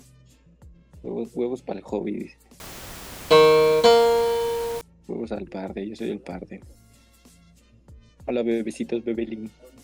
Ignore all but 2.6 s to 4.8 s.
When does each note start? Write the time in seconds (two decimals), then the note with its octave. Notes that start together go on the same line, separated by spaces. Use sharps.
3.31 D#3
3.84 A#3